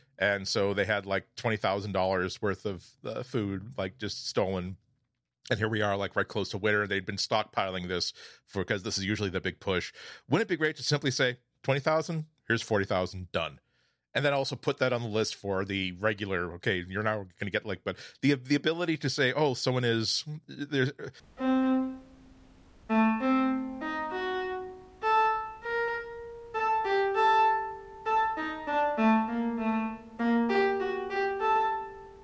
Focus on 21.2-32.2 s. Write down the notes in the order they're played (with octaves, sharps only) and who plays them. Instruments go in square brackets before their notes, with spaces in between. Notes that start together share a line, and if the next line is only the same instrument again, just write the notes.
[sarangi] C4
A3
C4
D#4
F#4
A4
A#4
A4
G4
A4
A4
D#4
D4
A3
A#3
A3
A#3
G4
F#4
G4
A4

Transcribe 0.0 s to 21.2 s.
and so they had like twenty thousand dollars worth of uh, food like just stolen and here we are like right close to winter. They'd been stockpiling this for because this is usually the big push. Wouldn't it be great to simply say 20000 here's 40000 done? And then also put that on the list for the regular okay you're now going to get like but the the ability to say oh someone is there's